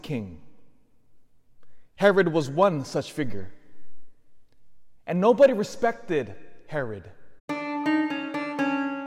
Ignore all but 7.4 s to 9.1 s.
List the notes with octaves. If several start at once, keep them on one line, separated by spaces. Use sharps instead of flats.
D4
D#4
C#4
D4
C#4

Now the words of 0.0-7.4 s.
king. Herod was one such figure. And nobody respected Herod